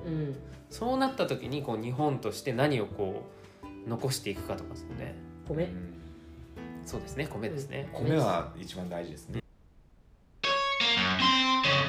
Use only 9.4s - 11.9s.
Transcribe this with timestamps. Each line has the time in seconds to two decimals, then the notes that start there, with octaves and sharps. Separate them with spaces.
10.45 C#5
10.81 A#3
10.97 F#2
11.20 C4 C6
11.65 F2 C#3